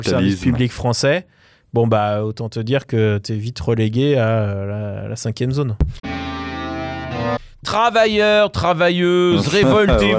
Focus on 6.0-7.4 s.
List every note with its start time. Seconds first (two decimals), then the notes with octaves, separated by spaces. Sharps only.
6.04 E2 C3 A3 C#4
6.51 E4
7.11 A#2 F3 B3